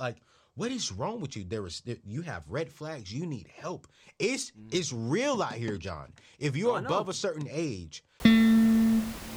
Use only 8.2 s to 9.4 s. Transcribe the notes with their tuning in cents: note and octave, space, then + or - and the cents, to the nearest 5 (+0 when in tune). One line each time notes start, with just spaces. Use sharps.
A3 +30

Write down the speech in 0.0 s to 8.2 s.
Like, what is wrong with you? There is you have red flags. You need help. It's mm. it's real out here, John. If you're Oh, above a certain age,